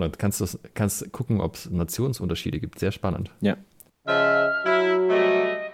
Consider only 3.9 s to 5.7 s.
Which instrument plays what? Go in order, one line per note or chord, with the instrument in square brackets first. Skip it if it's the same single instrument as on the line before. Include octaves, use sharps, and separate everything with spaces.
[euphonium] C#3 [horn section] F3 E5 [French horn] D#5 [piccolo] F6
[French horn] F#3 [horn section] E4 [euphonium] F#4
[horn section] C3 G3 A3 [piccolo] D#5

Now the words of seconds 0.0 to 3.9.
Dann kannst du kannst gucken, ob es Nationsunterschiede gibt. Sehr spannend. Ja.